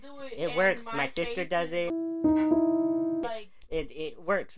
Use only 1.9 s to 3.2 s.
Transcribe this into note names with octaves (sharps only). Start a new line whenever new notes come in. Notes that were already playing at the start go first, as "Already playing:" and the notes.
Already playing: E4
D#4
E4